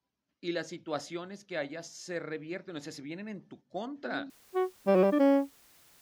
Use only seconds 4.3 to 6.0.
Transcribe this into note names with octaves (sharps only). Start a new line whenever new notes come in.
F#4
G3
F#3
G3
D4
C#4